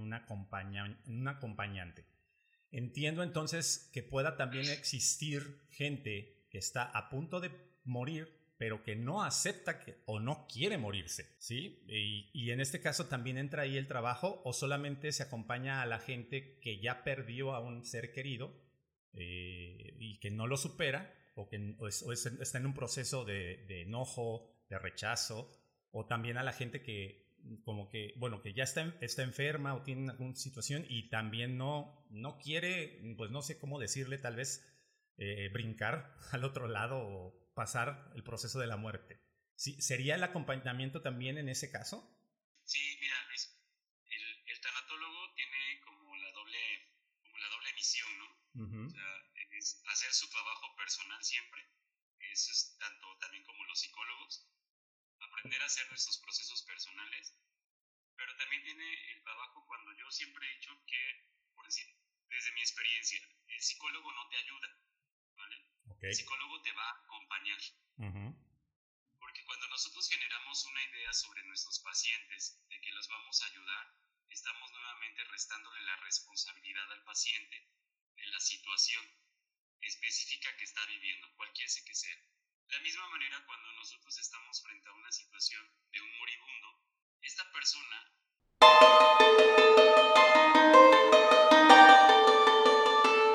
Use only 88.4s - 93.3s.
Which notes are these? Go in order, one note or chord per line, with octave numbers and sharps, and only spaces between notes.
D#5 A5 C6
D#5
D#5
A4
D#5
A4
D#5
D#5
D#5 A5 C6
D#4
D#4
C5
A4
D#5
D#5
D#4
D5 G5 A#5
D5
A4
D5
A4
D5
D5
A4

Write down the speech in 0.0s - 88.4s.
una, en una acompañante. Entiendo entonces que pueda también existir gente que está a punto de morir, pero que no acepta que, o no quiere morirse, ¿sí? Y, en este caso también entra ahí el trabajo o solamente se acompaña a la gente que ya perdió a un ser querido eh, y que no lo supera o que está en un proceso de enojo, de rechazo, o también a la gente que como que, bueno, que ya está, está enferma o tiene alguna situación y también no, no quiere, pues no sé cómo decirle, tal vez eh, brincar al otro lado o pasar el proceso de la muerte. ¿Sí? ¿Sería el acompañamiento también en ese caso? Sí, mira, Luis, el, tanatólogo tiene como la doble, como la doble misión, ¿no? O sea, es hacer su trabajo personal siempre. Eso es tanto también como los psicólogos aprender a hacer nuestros procesos personales, pero también tiene el trabajo cuando yo siempre he dicho que, por decir, desde mi experiencia, el psicólogo no te ayuda, ¿vale? El psicólogo te va a acompañar. Porque cuando nosotros generamos una idea sobre nuestros pacientes de que los vamos a ayudar, estamos nuevamente restándole la responsabilidad al paciente de la situación específica que está viviendo, cualquiera que sea. La misma manera, cuando nosotros estamos frente a una situación de un moribundo, esta persona